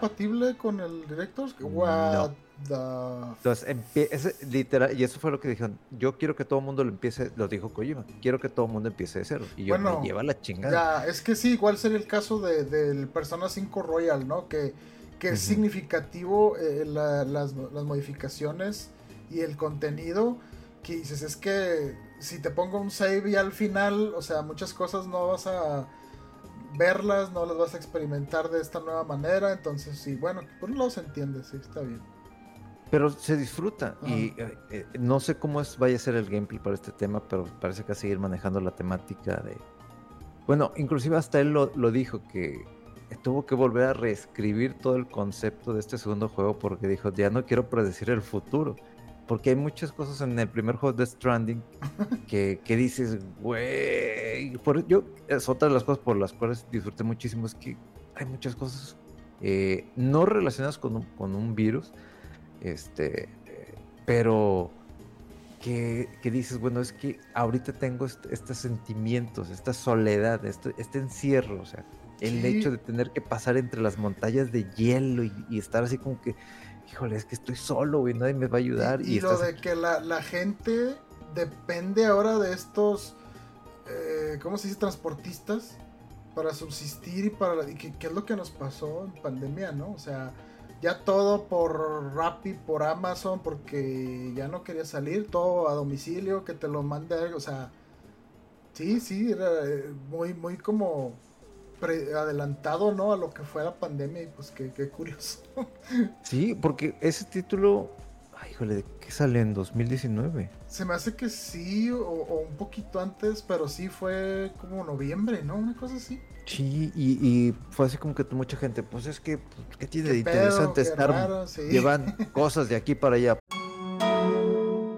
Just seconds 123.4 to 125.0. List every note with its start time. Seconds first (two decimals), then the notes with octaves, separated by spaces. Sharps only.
123.51 F#3 C#6
124.00 A3 E4 A#4 D#6